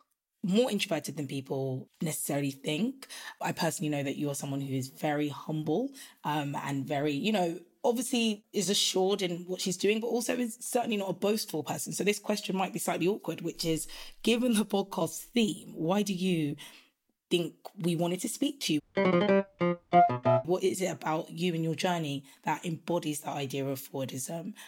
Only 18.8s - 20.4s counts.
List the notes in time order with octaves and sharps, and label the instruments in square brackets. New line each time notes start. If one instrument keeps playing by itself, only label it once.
[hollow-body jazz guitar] G3
F#3
F3
G#3
G3
F3
[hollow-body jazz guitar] F3 [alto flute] F5
[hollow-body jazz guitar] B2
[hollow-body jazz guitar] B2 [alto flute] E5